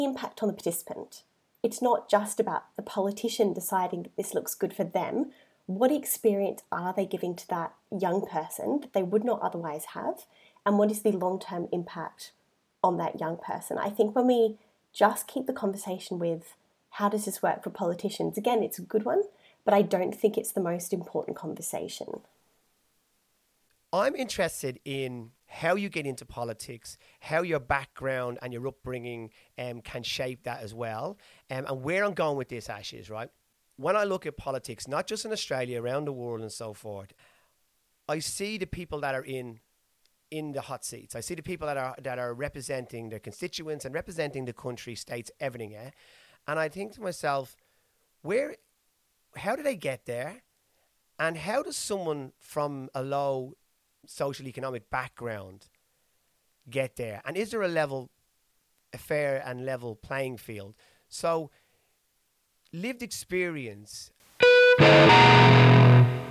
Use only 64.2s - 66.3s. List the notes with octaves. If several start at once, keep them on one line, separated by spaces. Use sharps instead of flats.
B4
D3 E4 A4 C5 D#5
B2 G#4 F#5 A#5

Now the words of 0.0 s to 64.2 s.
impact on the participant? It's not just about the politician deciding that this looks good for them. What experience are they giving to that young person that they would not otherwise have? And what is the long term impact on that young person? I think when we just keep the conversation with how does this work for politicians, again, it's a good one, but I don't think it's the most important conversation. I'm interested in how you get into politics, how your background and your upbringing um, can shape that as well. Um, and where I'm going with this, Ash, is right. When I look at politics, not just in Australia, around the world, and so forth, I see the people that are in in the hot seats. I see the people that are that are representing their constituents and representing the country, states, everything. Yeah? And I think to myself, where, how do they get there? And how does someone from a low social economic background get there? And is there a level, a fair and level playing field? So, lived experience